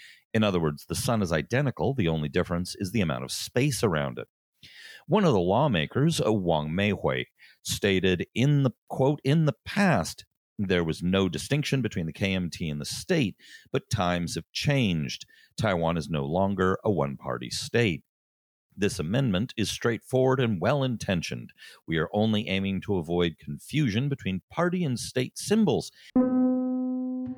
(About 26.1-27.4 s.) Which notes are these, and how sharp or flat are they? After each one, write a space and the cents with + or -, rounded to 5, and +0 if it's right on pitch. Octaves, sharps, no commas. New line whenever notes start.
C4 -45